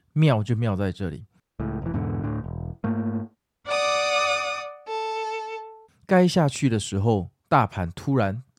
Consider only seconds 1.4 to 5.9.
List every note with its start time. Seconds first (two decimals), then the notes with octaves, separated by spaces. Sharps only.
1.60 C#2 A2
1.82 F1 E3
1.94 E2 G#2 B2 D3
2.24 D2 A2 D4
2.44 E1
2.84 G#2 A3 A#3
3.67 D5 F#5 D6 D#6
4.87 A4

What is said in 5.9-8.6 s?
该下去的时候，大盘突然